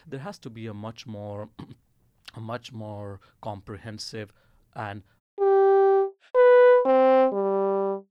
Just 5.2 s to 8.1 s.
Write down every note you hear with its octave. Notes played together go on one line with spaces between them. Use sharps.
G4
B4
C4
G3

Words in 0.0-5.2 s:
There has to be a much more a much more comprehensive and